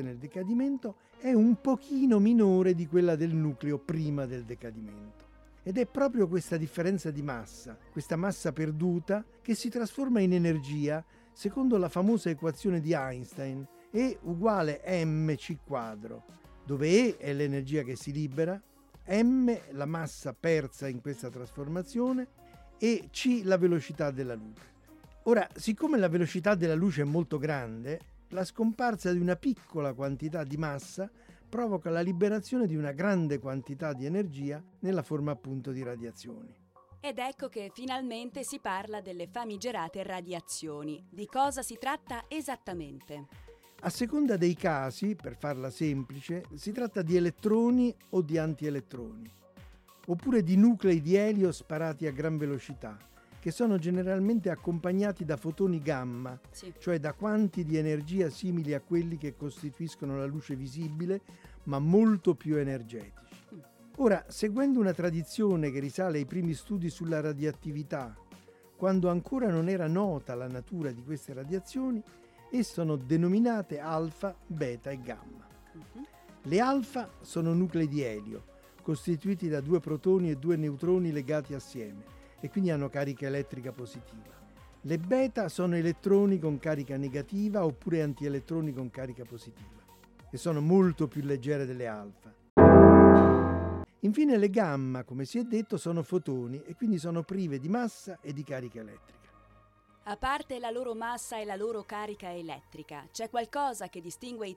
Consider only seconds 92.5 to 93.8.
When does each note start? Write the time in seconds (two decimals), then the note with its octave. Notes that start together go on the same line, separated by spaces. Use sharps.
92.57 F1 F2 E3 G3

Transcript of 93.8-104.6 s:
Infine le gamma, come si è detto, sono fotoni e quindi sono prive di massa e di carica elettrica. A parte la loro massa e la loro carica elettrica, c'è qualcosa che distingue i